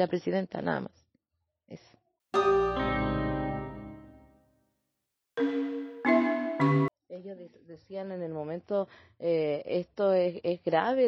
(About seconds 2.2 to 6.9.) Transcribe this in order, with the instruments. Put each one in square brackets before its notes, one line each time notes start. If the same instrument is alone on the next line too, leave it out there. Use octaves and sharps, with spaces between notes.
[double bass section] A#1 [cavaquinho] G4 D5 D#6
[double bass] C#2 A2 [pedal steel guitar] C4 D#4
[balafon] C#4 A#4
B3 D4 E4 E5
D3 C#4 G4 C#6